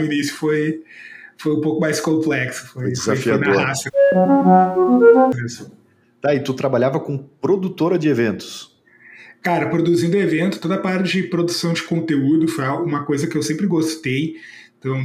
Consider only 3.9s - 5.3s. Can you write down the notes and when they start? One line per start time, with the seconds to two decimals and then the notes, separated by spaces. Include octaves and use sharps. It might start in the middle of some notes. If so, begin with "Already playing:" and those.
3.95 C#5
4.13 F#3
4.27 C#4
4.44 F#3
4.75 F#4
4.87 B3
5.00 A#4
5.14 C4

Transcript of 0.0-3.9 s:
no início foi, foi um pouco mais complexo, foi, desafiador. Foi na raça